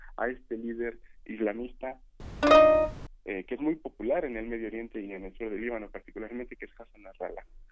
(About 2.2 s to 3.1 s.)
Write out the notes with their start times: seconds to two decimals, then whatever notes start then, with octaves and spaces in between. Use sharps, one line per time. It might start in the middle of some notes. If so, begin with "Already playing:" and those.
2.43 D4
2.47 F4
2.51 D#5
2.55 D#4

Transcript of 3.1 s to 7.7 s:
eh, que es muy popular en el Medio Oriente y en el sur del Líbano particularmente, que es Hassan Nasrallah.